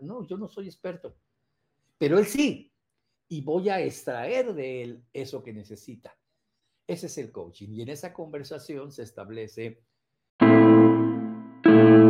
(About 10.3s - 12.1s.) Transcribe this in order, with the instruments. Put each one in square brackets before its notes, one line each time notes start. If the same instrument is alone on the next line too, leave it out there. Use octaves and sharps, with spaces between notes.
[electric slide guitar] A#2 A3 C4 E4
A#2 A3 E4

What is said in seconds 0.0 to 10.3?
No, yo no soy experto, pero él sí. Y voy a extraer de él eso que necesita. Ese es el coaching. Y en esa conversación se establece